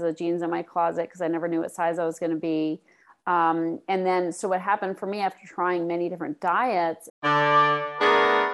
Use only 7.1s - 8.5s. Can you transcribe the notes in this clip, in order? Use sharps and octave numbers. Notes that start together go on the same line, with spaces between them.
D3 D5
A3 B3 D4 G#4 A#4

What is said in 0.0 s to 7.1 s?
of jeans in my closet because i never knew what size i was going to be. Um, and then so what happened for me after trying many different diets